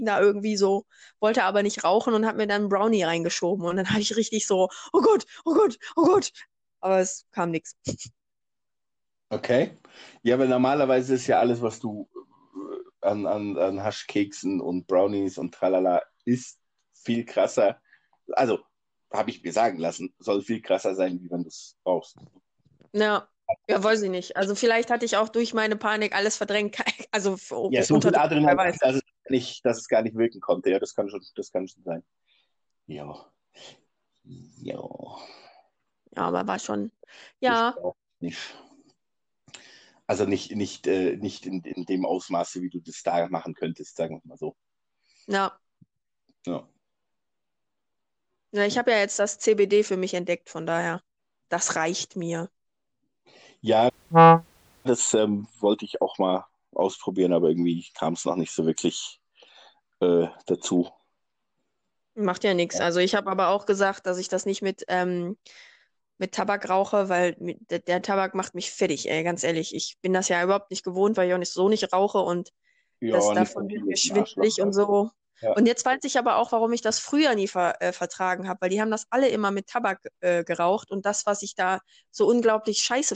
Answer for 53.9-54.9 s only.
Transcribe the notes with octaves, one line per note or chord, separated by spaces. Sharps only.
E3